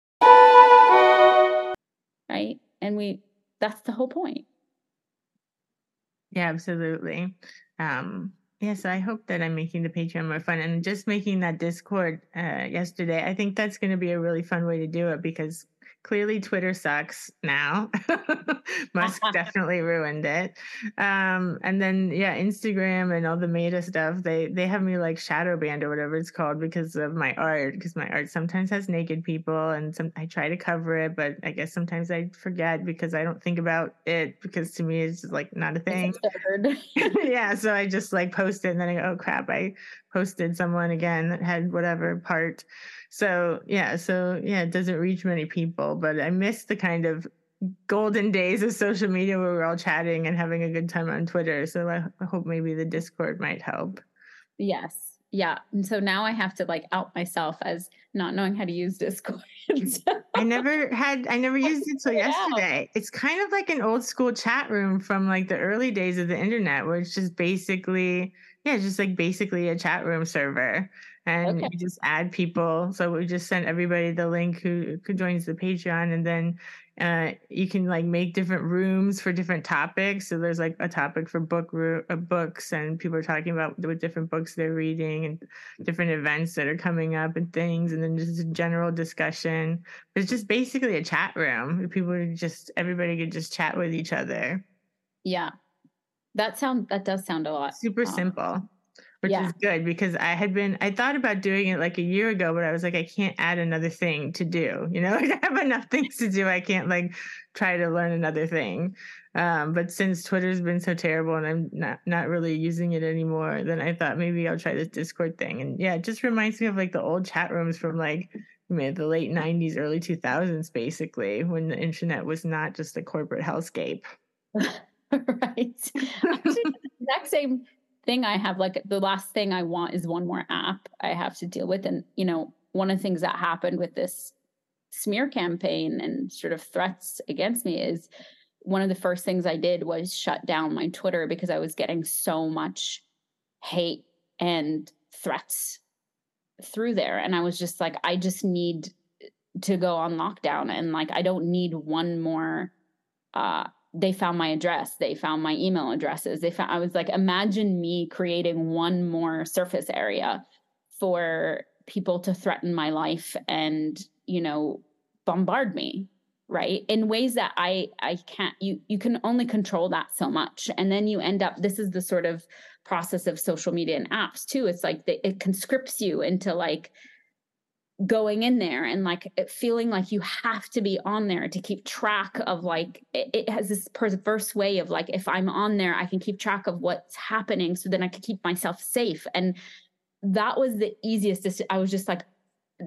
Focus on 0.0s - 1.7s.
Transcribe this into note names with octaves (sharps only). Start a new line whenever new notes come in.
B4 A5
F#4 D#5